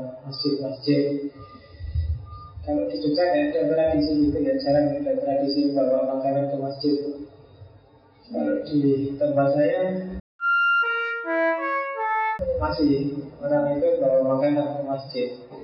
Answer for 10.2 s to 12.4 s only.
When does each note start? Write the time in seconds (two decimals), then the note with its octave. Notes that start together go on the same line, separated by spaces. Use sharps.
10.42 F6
10.83 A#4
11.26 E4
11.59 C#5
11.97 A4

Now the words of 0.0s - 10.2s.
masjid-masjid kalau di Jogja ada tradisi itu ya jarang ada tradisi bawa makanan ke masjid. Kalau di tempat saya